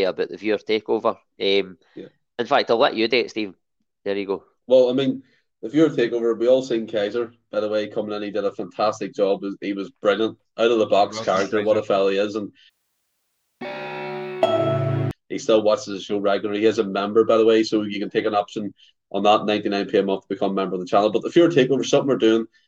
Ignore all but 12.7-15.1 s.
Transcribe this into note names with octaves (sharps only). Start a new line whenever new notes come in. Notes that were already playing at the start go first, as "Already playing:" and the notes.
F#4 D5
A2 C#3 E5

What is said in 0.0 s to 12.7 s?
about the viewer takeover. Um, yeah. In fact, I'll let you do it, Steve. There you go. Well, I mean, the viewer takeover, we all seen Kaiser, by the way, coming in. He did a fantastic job. He was brilliant. Out of the box character, what a fella he is. And